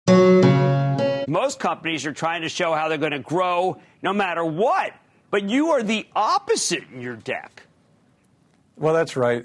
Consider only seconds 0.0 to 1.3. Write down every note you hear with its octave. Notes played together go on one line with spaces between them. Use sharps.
F#3
C#3
C#4